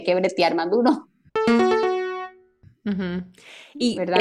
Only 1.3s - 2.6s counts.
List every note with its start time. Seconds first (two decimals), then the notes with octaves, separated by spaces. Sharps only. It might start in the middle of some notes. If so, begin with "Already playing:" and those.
1.36 A4
1.47 A#3
1.59 F#4
1.71 A4
1.83 F#4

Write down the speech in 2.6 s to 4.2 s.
Uh -huh. Y ¿verdad?